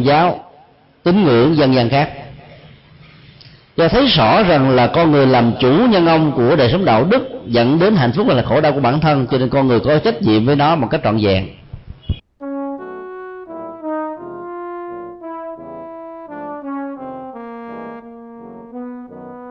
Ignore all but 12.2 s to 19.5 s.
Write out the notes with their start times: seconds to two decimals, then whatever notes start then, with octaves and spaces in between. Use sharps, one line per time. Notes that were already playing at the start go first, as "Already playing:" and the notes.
12.42 C#4
12.78 B1 B2 F#3 A3 F#4
13.47 B1 A#2 G3 E4
13.82 D#4
14.17 E2 C3 F3 G#3 F4
14.88 B1 A#2 F#3
15.22 E4
15.57 E2 C#3 E3 G3 E4
16.28 G#2 F3 A3 D4
16.62 C#4
16.97 F2 C3 D#3 C4
17.32 A#3
17.67 A1 G2 E3 G#3
18.03 A#3
18.38 E2 C#3 F#3 A3
18.72 B3
19.08 F#2 D#3 F#3 B3